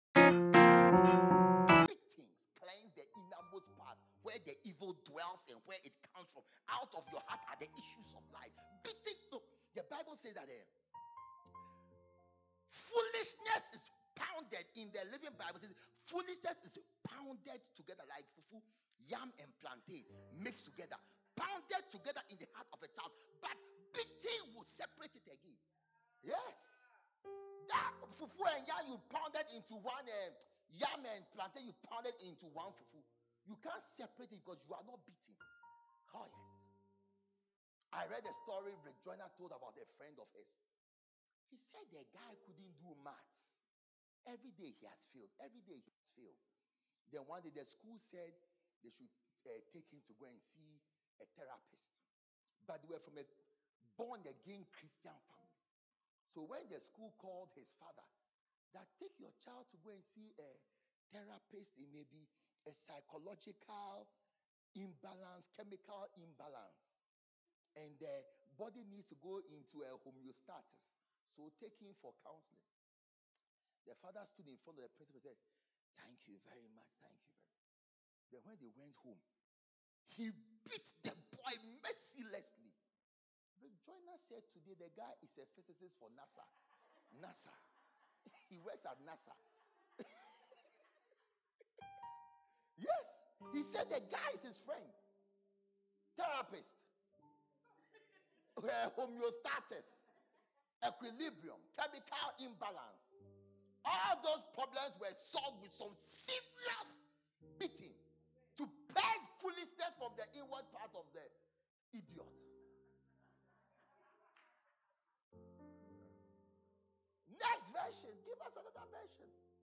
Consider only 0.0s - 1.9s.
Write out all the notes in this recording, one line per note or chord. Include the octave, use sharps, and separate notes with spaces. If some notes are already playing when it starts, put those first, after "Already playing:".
F3 C#4 D#4
F3 A#3 C4
F#3
F#3
E3 D4 E4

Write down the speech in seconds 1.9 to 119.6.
beatings cleanse the innermost part where the evil dwells and where it comes from. Out of your heart are the issues of life. Beatings, so the Bible says that. Uh, Foolishness is pounded in the living Bible. Says, foolishness is pounded together like fufu, yam, and plantain mixed together, pounded together in the heart of a child. But beating will separate it again. Yes. That fufu and yam you pounded into one uh, yam and plantain you pounded into one fufu. You can't separate it because you are not beating. Oh yes. I read a story Rick Joyner told about a friend of his. He said the guy couldn't do maths. Every day he had failed. Every day he had failed. Then one day the school said they should uh, take him to go and see a therapist. But they were from a born again Christian family. So when the school called his father, that take your child to go and see a therapist, it may be a psychological imbalance, chemical imbalance. And the body needs to go into a homeostasis. So take him for counseling. The father stood in front of the principal and said, Thank you very much. Thank you very much. Then when they went home, he beat the boy mercilessly. Rick Joyner said today the guy is a physicist for NASA. NASA. he works at NASA. yes. He said the guy is his friend. therapist, homeostasis, equilibrium, chemical imbalance. All those problems were solved with some serious beating to purge foolishness from the inward part of the idiot. Next version, give us another version.